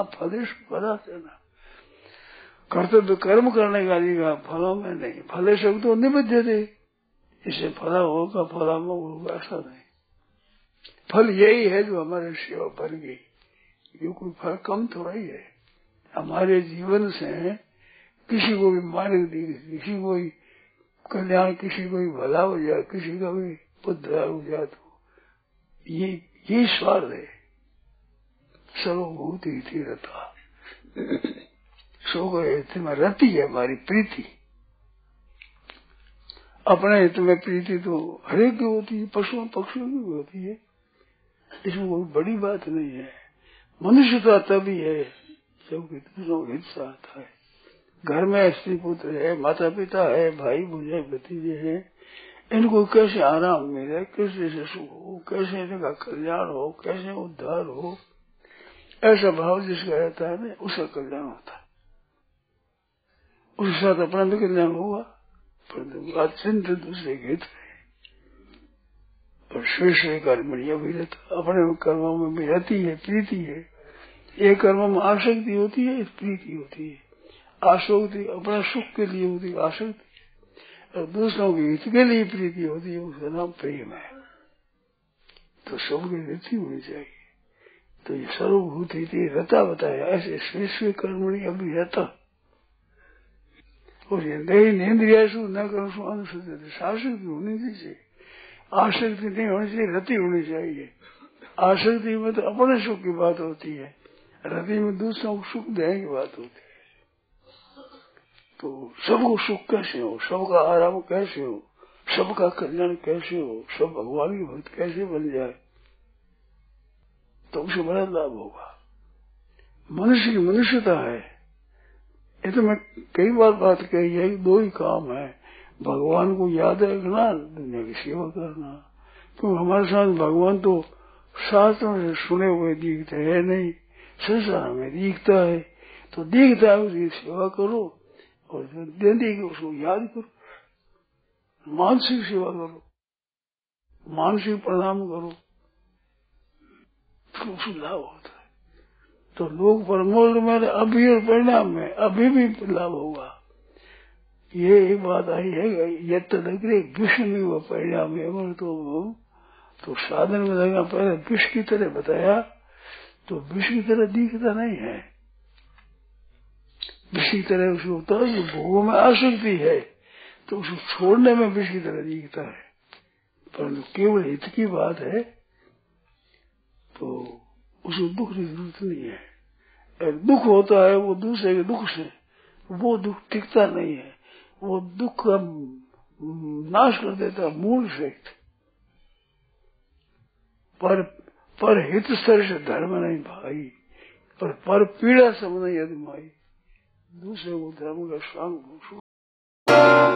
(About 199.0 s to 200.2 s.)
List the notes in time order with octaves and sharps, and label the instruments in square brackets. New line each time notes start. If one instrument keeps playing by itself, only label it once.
[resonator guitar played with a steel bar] C3 A#3 F4 [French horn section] C#4 D4 F#4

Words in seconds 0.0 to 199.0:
फलेश पदा ना कर्तव्य कर्म करने का अधिकार फलों में नहीं? फले सब तो निबद्ध थे इसे फला होगा फला होगा ऐसा नहीं। फल यही है जो हमारे सेवा बन गई। ये कोई फल कम थोड़ा ही है। हमारे जीवन से किसी को भी मार्ग दी किसी को भी कल्याण, किसी को भी भला हो जाए, किसी का भी पुत्र हो जाए तो ये ये स्वार्थ है। सर्वभूति रहता। सो गए हित में रहती है, हमारी प्रीति। अपने हित में प्रीति तो हरेक की होती है, पशुओं, पक्षियों की भी होती है। इसमें कोई बड़ी बात नहीं है। मनुष्यता तभी है जबकि दूसरों हित से आता है। घर में स्त्री पुत्र है माता पिता है भाई भुजे भतीजे है। इनको कैसे आराम मिले, कैसे से सुख हो, कैसे इनका कल्याण हो, कैसे उद्धार हो? ऐसा भाव जिसका रहता है ना, उसका कल्याण होता है। उसके साथ अपना भी कल्याण होगा परंतु अत्यंत दूसरे के हित है और श्रेष्ठ कर्मणिया भी रहता। अपने कर्मों में भी रहती है, प्रीति है। एक कर्म में आसक्ति होती है प्रीति होती है। आसक्ति अपना सुख के लिए होती है, आसक्ति। और दूसरों के हित के लिए प्रीति होती है उसका नाम प्रेम है। तो सबकी रीति होनी चाहिए। तो ये सर्वभूत रता बताया। ऐसे श्रेष्ठ कर्मणि अभी रहता और ये इंद्रिया न करो अनुसूचित शासक्ति होनी चाहिए आसक्ति नहीं होनी चाहिए रति होनी चाहिए आसक्ति में तो अपने सुख की बात होती है रति में दूसरों को सुख देने की बात होती है तो सबको सुख कैसे हो सबका आराम कैसे हो सबका कल्याण कैसे हो सब भगवान की भक्त कैसे बन जाए तो उसे बड़ा लाभ होगा मनुष्य की मनुष्यता है ये तो मैं कई बार बात कही है दो ही काम है। भगवान को याद रखना, दुनिया की सेवा करना। क्योंकि हमारे साथ भगवान तो शास्त्रों से सुने हुए दिखते है नहीं, संसार में दिखता है। तो दिखता है उसकी सेवा करो, और उसको याद करो, मानसिक सेवा करो, मानसिक प्रणाम करो। तो उसको लाभ होता तो लोग परमोल में, अभी और परिणाम में, अभी भी लाभ होगा ये एक बात आई है ये तो लग रही विष्णु में वो परिणाम है तो तो साधन में लगा, पहले विष की तरह बताया तो विष की तरह दिखता नहीं है। विष की तरह उसको होता है भोगों में आसक्ति है तो उसको छोड़ने में विष की तरह दिखता है। परंतु केवल हित की बात है तो उसको दुख की ज़रूरत नहीं है अगर दुख होता है वो दूसरे के दुख से वो दुख टिकता नहीं है वो दुख का नाश कर देता है मूल से पर पर हित स्तर से धर्म नहीं भाई पर पर पीड़ा सब नहीं अदमाई दूसरे को धर्म का सुख